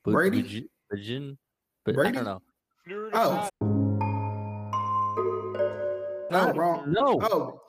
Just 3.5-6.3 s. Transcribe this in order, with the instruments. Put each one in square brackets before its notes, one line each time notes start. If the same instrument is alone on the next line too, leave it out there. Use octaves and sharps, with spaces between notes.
[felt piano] G#2 C#4
[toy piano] A5
C6
F#4 A4
C5 D5